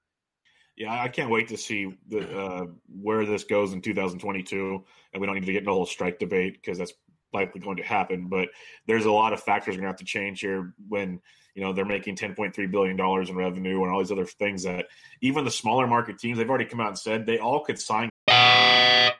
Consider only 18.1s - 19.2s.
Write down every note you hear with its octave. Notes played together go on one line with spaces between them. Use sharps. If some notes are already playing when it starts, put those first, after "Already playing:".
D#5 F#5